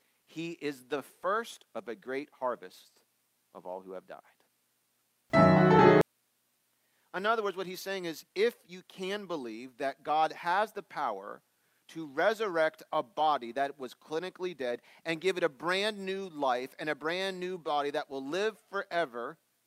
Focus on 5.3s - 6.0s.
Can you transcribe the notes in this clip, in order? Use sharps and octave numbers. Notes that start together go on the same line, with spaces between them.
F#2 D#3 F#3 E5
F#4
A4
D#3 F#3 G#4